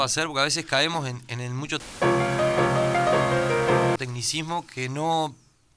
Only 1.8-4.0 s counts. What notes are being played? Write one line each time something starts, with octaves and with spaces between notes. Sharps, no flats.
C#2 C3 F3 C#5
F5
D#5
C#2 C3 F3 C#5
D#5
F5
D#5
C#2 C3 F3 C#5
C5
A#4
C#2 C3 F3 C5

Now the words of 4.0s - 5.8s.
tecnicismo que no